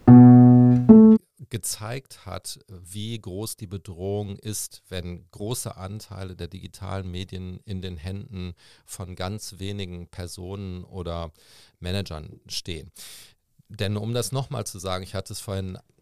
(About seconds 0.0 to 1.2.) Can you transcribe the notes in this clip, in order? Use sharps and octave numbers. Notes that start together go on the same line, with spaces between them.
B2
A3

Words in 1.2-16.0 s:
gezeigt hat, wie groß die Bedrohung ist, wenn große Anteile der digitalen Medien in den Händen von ganz wenigen Personen oder Managern stehen. Denn um das nochmal zu sagen, ich hatte es vorhin